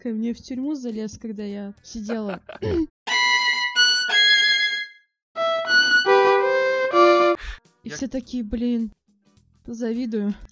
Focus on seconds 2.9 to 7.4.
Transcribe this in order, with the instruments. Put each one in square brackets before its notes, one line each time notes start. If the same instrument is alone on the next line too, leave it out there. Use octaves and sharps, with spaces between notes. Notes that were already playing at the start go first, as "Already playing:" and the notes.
[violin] B5 C7
F#6
G#6 C7
[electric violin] E5
F#6
G4 B4
C5
F4 D5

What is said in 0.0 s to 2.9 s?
ко мне в тюрьму залез, когда я сидела.